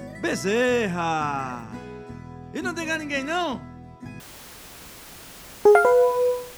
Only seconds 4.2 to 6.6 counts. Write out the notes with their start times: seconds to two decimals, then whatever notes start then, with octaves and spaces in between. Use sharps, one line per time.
5.65 G#4
5.75 F5
5.85 B4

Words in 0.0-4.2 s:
Bezerra. E não diga ninguém não.